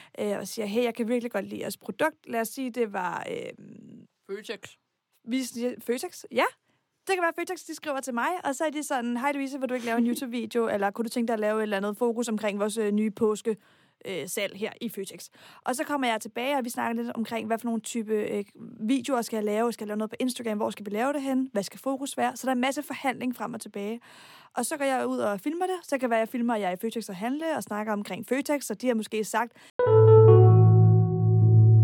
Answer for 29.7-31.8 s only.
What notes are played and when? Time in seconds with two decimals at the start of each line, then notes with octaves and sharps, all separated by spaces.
29.79 B4
29.86 A2 A4
30.07 A4
30.18 A2
30.28 F#4
30.49 E3
30.79 E3
31.12 A2
31.42 A2